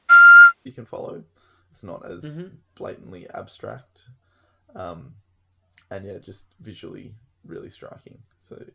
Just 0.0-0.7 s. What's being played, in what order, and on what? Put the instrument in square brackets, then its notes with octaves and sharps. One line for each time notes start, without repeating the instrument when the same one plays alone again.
[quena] F6